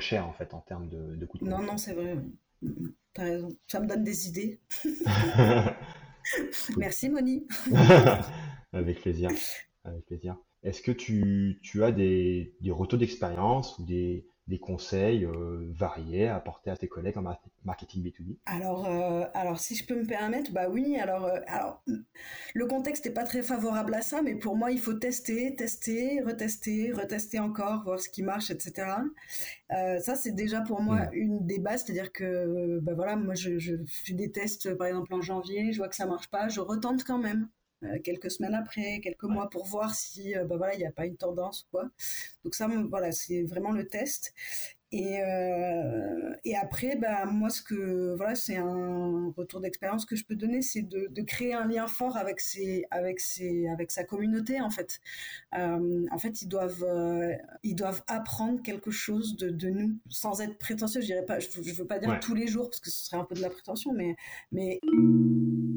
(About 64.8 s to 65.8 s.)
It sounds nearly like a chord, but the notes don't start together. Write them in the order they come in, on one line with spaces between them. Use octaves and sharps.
D#4 E4 A#3 C3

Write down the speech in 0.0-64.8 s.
cher en fait en termes de, de coût de Non, non, c'est vrai. T'as raison. Ça me donne des idées. Merci, Moni. Avec plaisir. Est-ce que tu, tu as des, des retours d'expérience ou des, des conseils euh, variés à apporter à tes collègues en marketing B2B Alors, euh, alors si je peux me permettre, bah oui. Alors, euh, alors le contexte n'est pas très favorable à ça, mais pour moi, il faut tester, tester, retester, retester encore, voir ce qui marche, etc. ça, c'est déjà pour moi mmh. une des bases, c'est-à-dire que, bah voilà, moi, je, je, fais des tests, par exemple en janvier, je vois que ça marche pas, je retente quand même. Euh, quelques semaines après, quelques mois pour voir si euh, bah voilà il n'y a pas une tendance ou quoi. Donc ça voilà c'est vraiment le test. Et, euh, et après, bah, moi, ce que voilà, c'est un retour d'expérience que je peux donner, c'est de, de, créer un lien fort avec ses, avec ses, avec sa communauté en fait. Euh, en fait, ils doivent, euh, ils doivent apprendre quelque chose de, de nous, sans être prétentieux. Je dirais pas, je, je veux pas dire tous les jours parce que ce serait un peu de la prétention, mais mais